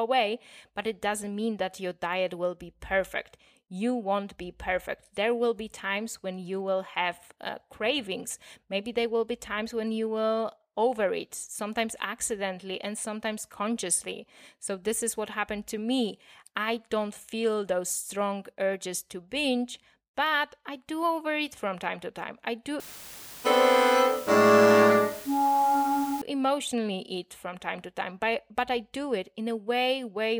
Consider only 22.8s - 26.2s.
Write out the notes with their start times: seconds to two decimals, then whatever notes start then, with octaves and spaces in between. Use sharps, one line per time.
23.45 B3 C4 D4 A4 C5
24.28 A2 F#3 G#3 D4
25.26 C#4